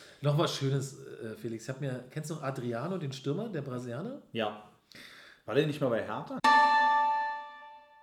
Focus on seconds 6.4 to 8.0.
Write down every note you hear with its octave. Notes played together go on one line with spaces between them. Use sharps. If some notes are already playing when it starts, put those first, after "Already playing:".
D5 A5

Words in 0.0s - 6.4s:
Noch was Schönes, äh, Felix. Ich hab mir, kennst du noch Adriano, den Stürmer, der Brasilianer? Ja. War der nicht mal bei Hertha?